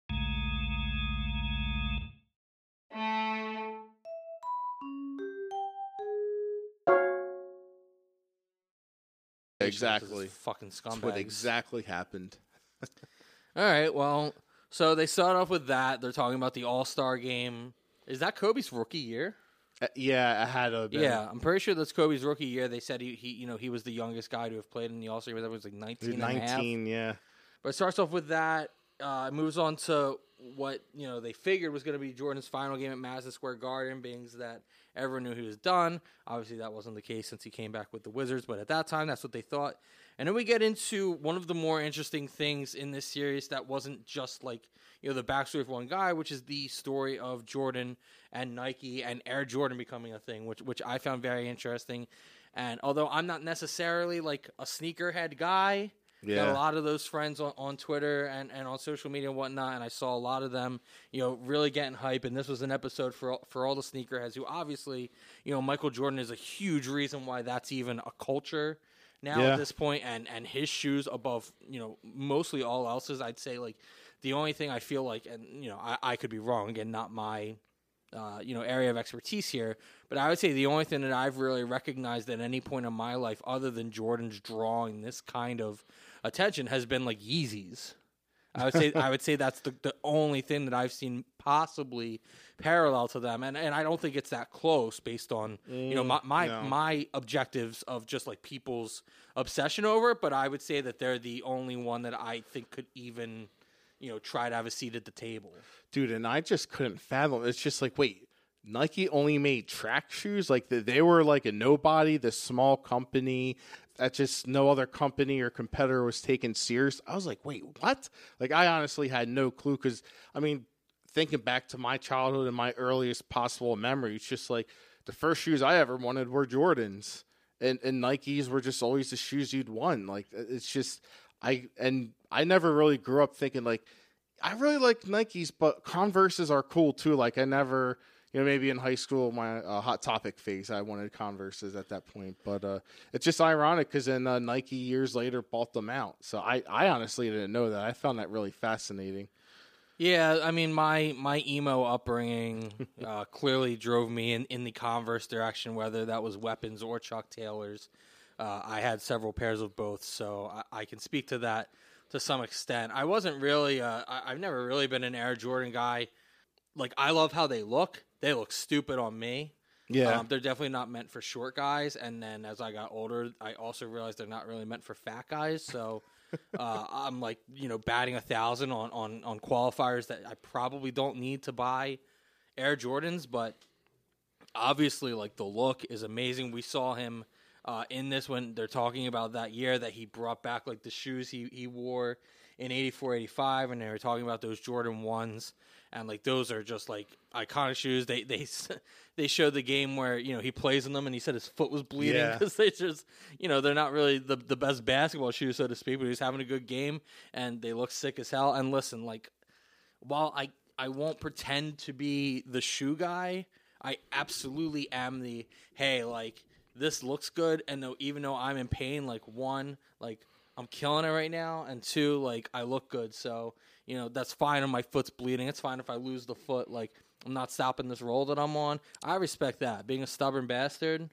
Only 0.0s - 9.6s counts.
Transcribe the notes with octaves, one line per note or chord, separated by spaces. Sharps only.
A#1 D#2 G#2 C#3 G#3 A3
A3
E5
B5
C#4
G4
G5
G#4
F#4 C#5 F5